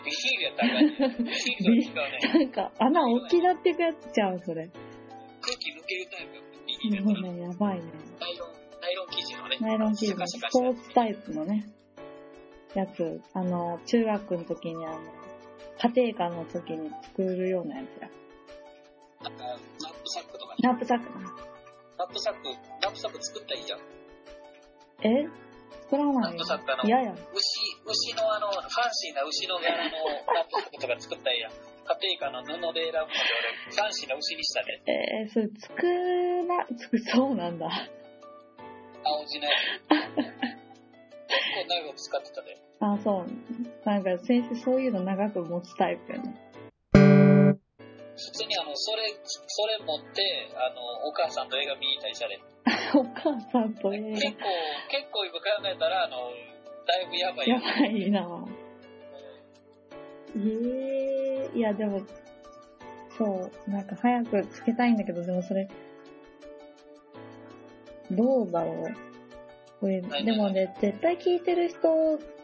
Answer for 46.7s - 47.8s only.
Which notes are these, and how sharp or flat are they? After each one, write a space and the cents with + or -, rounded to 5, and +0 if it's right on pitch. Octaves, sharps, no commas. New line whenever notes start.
D3 -30 G3 +0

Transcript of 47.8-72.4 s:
普通にあの、それ、それ持って、あの、お母さんと映画見に行ったりしたで。お母さんと映結構、結構今考えたら、あの、だいぶやばい画。や。ばいなええいやでも、そう、なんか早くつけたいんだけど、でもそれ、どうだろう。これ、はいでもね、絶対聞いてる人